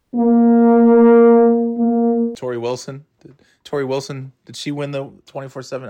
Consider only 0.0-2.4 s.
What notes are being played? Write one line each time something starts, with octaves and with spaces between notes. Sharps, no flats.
A#3
A#3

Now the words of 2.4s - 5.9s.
Torrie Wilson? Did, Torrie Wilson did she win the twenty four seven?